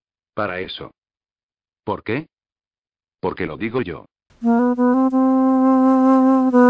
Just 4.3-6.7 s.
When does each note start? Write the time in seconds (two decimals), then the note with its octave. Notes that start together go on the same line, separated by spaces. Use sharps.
4.43 A#3
4.59 B3
4.77 B3
4.94 C4
5.11 C4
6.52 B3